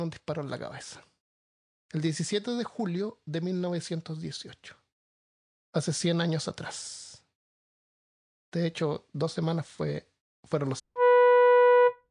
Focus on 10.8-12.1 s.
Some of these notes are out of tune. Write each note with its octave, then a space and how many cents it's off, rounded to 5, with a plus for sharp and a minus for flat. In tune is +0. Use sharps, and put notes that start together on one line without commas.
B4 -10